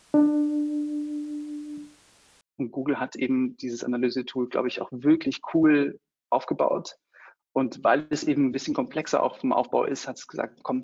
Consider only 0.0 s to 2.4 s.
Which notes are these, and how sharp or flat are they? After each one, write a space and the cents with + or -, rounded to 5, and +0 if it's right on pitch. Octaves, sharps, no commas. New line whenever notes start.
D4 +20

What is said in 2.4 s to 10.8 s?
und Google hat eben dieses Analysetool, glaube ich, auch wirklich cool aufgebaut. Und weil es eben ein bisschen komplexer auch vom Aufbau ist, hat es gesagt, komm,